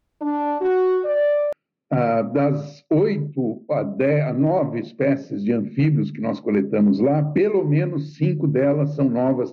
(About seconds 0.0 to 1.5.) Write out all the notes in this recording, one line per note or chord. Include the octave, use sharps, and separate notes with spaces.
D4
F#4
D5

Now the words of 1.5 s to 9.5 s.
Ah, das oito a, a nove espécies de anfíbios que nós coletamos lá, pelo menos cinco delas são novas